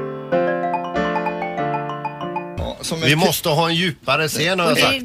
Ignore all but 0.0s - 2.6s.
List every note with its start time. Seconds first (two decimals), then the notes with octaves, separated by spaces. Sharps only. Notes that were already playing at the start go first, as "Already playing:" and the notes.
Already playing: D3 A3 C4 G4
0.32 F3 C4 F4 C5
0.47 D5
0.63 F5
0.74 A5
0.84 C6
0.94 F3 A3 D4 F4
1.05 C6
1.15 A5
1.26 A5
1.42 G5
1.58 D3 A3 D4 F4 F5
1.74 A5
1.89 C6
2.05 A5
2.21 F3 D4 F4 C6
2.36 A5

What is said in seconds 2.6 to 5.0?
Ja, Vi måste ha en djupare scen har Och jag det är sagt.